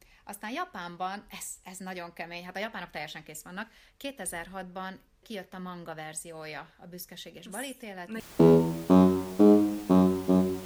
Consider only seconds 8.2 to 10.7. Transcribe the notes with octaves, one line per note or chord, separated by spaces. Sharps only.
E2
F#2
G#2
F#2
F#2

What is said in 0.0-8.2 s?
aztán Japánban, ez, ez nagyon kemény, hát a japánok teljesen kész vannak, 2006-ban kijött a manga verziója a büszkeség és balítéletnek.